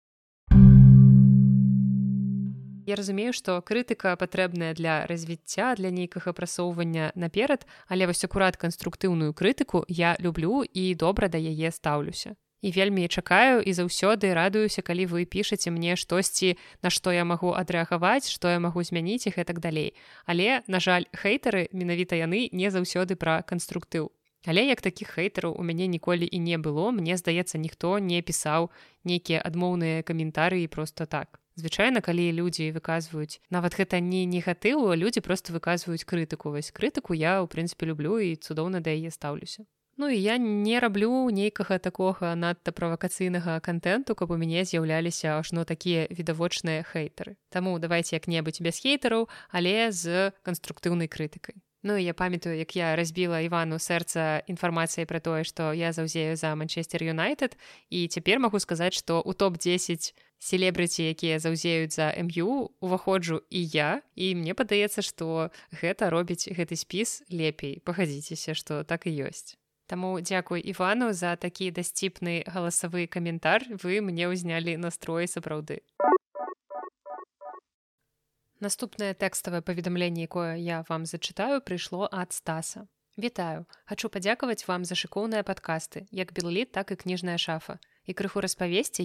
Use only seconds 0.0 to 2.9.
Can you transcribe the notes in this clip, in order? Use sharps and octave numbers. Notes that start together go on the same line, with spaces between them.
C3 G3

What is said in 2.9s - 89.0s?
я разумею, што крытыка патрэбная для развіцця для нейкага прасоўвання наперад, але вось акурат канструктыўную крытыку я люблю і добра да яе стаўлюся. І вельмі чакаю і заўсёды радуюся, калі вы пішаце мне штосьці, на што я магу адрэагаваць, што я магу змяніць і так далей. Але, на жаль, хейтары менавіта яны не заўсёды пра канструктыў. Але як такіх хейтараў у мяне ніколі і не было, мне здаецца, ніхто не пісаў нейкія адмоўныя каментарыі просто так. Звычайна, калі людзі выказваюць нават гэта не негатыву, людзі просто выказваюць крытыку вось крытыку я ў прынцыпе люблю і цудоўна да яе стаўлюся. Ну і я не раблю нейкага такога надта правакацыйнага контенту, каб у мяне з'яўляліся ажно такія відавочныя хейтары. Таму давайте як-небудзь без хейтараў, але з канструктыўнай крытыкай. Ну я памятаю як я разбіла івану сэрца інфармацыяй пра тое што я заўзею за манчестер юнайтед. І цяпер магу сказаць што у топ-10 селебрыці якія заўзеюць за мю уваходжу і я. І мне падаецца што гэта робіць гэты спіс лепей. Пагадзіцеся што так і ёсць Таму дзякуй івану за такі дасціпны галасавы каментар вы мне ўзнялі настрой сапраўды Наступнае тэкставае паведамленне, якое я вам зачытаю, прыйшло ад стаса. Вітаю, хачу падзякаваць вам за шыкоўныя падкасты, як белліт, так і кніжная шафа і крыху распавесці,